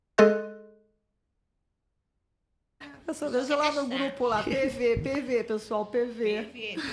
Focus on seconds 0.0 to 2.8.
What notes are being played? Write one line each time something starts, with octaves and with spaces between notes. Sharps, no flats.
G#3 G#4 A4 D#5 C6 F#6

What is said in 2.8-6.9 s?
né? Eu só vejo lá no grupo lá, PV, PV, pessoal, PV. PV,